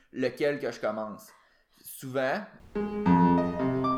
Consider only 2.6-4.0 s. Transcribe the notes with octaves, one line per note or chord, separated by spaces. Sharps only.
G#3
F2
D#5
C3
D6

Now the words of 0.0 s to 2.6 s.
Lequel que je commence? Souvent,